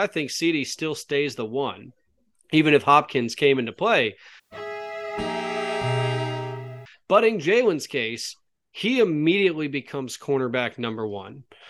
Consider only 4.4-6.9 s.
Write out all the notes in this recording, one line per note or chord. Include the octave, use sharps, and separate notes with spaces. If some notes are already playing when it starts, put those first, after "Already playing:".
G#4 E5
F3 A#3 D#4 G4
B2